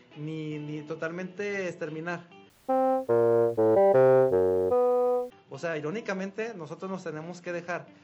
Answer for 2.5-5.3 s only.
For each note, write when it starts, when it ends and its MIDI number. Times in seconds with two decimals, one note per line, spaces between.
2.69 2.97 60
3.09 3.47 46
3.58 3.73 45
3.76 3.90 55
3.94 4.26 48
4.32 4.71 42
4.71 5.23 59